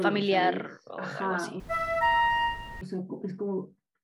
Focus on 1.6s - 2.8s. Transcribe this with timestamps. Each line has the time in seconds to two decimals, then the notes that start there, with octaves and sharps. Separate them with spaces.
1.70 E5
2.01 A#5